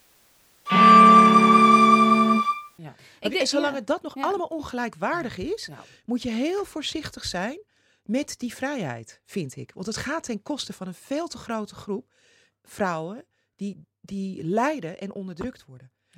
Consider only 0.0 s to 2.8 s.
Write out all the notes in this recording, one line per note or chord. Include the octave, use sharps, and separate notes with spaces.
F#3 A3 D6